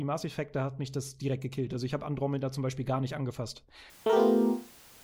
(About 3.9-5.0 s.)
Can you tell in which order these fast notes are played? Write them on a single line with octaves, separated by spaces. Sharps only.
A3 A#4 G4 B3 F4